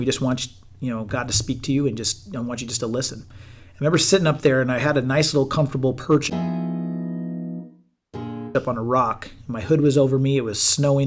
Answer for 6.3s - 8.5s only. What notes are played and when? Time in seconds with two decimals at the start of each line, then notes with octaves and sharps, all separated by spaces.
6.31 F3 B3 D#4 E4 G#4 E5
8.14 A#2 D3 G#4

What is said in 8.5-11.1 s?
up on a rock. My hood was over me. It was snowing.